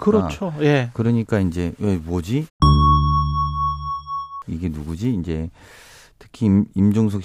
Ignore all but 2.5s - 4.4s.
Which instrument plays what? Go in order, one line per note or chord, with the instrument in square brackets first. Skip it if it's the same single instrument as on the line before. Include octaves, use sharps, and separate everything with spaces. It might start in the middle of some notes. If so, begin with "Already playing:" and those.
[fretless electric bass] D2 [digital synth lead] C#6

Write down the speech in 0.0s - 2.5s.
그렇죠. 예. 그러니까 이제 왜 뭐지